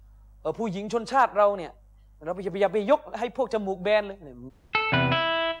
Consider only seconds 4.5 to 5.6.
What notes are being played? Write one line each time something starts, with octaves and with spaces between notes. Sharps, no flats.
A4
E2 C3 B4
E4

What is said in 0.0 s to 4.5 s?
เออผู้หญิงชนชาติเราเนี่ยเราไปอย่าไปอย่าไปยกให้พวกจมูกแบนเลยเนี่ย